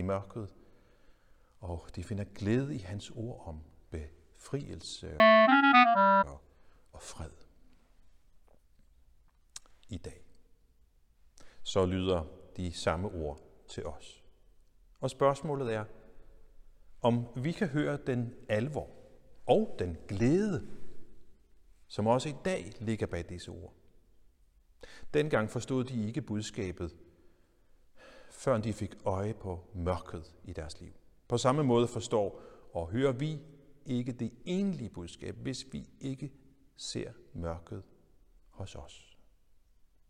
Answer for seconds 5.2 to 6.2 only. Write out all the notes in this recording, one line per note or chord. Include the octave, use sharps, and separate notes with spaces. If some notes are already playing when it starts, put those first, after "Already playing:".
Already playing: A3
C4
C#4
C#4
B3
A#3
G3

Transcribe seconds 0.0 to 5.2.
i mørket. Og de finder glæde i hans ord om befrielse